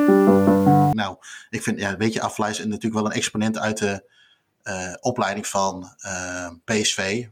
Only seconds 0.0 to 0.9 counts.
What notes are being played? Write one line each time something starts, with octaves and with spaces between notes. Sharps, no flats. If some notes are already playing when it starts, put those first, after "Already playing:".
Already playing: D4
G3
G2
G2
D3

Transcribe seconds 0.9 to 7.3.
nou, ik vind, ja, weet je, Aflijs is natuurlijk wel een exponent uit de uh, opleiding van uh, PSV.